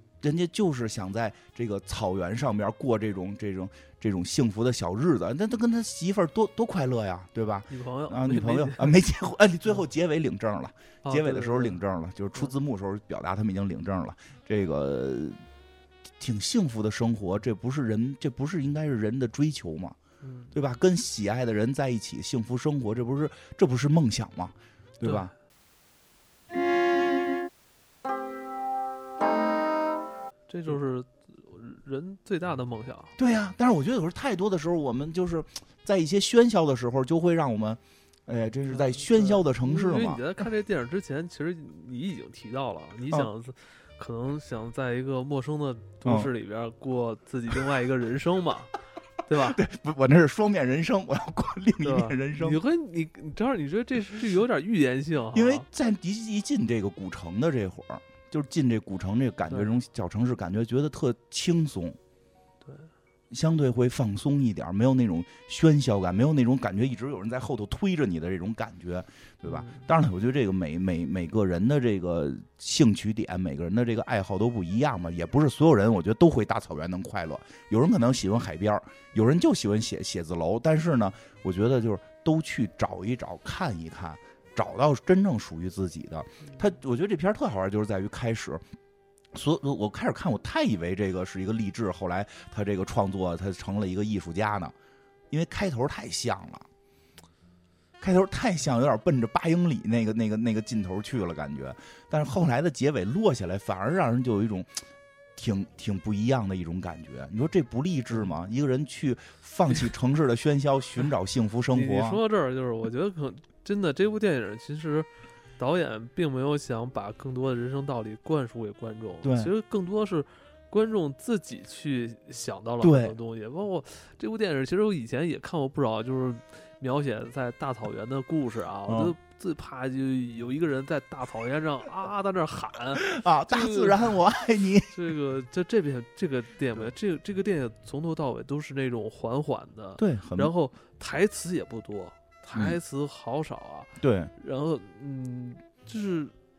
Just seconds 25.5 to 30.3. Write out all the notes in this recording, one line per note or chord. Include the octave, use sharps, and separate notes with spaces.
C#4 F4
C4 G4
G3 A3 C4 D#4